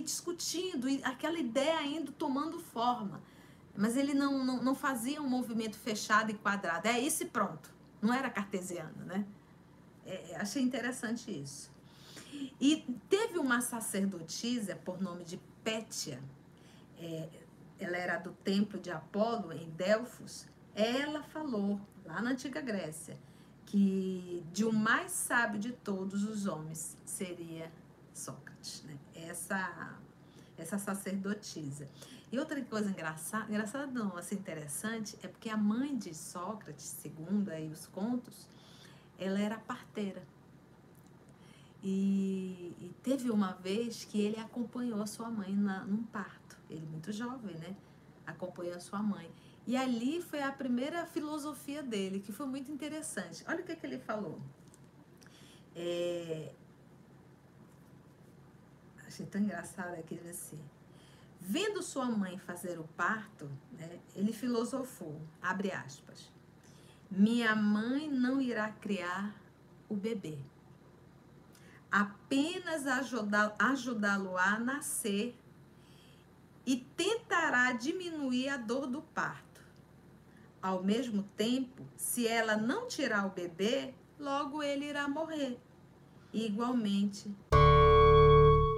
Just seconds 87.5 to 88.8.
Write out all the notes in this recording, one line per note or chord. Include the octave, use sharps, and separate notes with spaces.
D1 D3 C#6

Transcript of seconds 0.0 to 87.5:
discutindo, e aquela ideia indo tomando forma. Mas ele não, não, não fazia um movimento fechado e quadrado. É isso e pronto. Não era cartesiano, né? É, achei interessante isso. E teve uma sacerdotisa por nome de Pétia, é, ela era do templo de Apolo em Delfos. Ela falou, lá na antiga Grécia, que de o mais sábio de todos os homens seria Sócrates, né? Essa essa sacerdotisa. E outra coisa engraçada, engraçada não, assim interessante, é porque a mãe de Sócrates, segundo aí os contos, ela era parteira. E, e teve uma vez que ele acompanhou a sua mãe na, num parto. Ele muito jovem, né? Acompanhou a sua mãe. E ali foi a primeira filosofia dele, que foi muito interessante. Olha o que, é que ele falou. É... Achei tão engraçado aquele assim. Vendo sua mãe fazer o parto, né, ele filosofou, abre aspas. Minha mãe não irá criar o bebê. Apenas ajudá-lo a nascer e tentará diminuir a dor do parto ao mesmo tempo, se ela não tirar o bebê, logo ele irá morrer. E, igualmente,